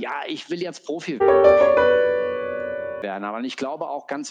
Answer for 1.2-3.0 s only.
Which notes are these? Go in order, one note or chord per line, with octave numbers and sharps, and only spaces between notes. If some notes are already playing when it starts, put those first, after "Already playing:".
Already playing: G4 A4 A#4
C#5
D5
C#5
B4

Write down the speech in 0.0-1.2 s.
ja, ich will jetzt Profi